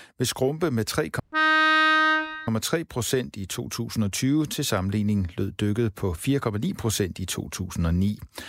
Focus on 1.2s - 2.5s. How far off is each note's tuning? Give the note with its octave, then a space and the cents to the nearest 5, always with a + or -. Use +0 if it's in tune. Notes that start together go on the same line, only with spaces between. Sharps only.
D#4 +5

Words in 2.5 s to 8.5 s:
3,3 procent i 2020. Til sammenligning lød dykket på 4,9 procent i 2009.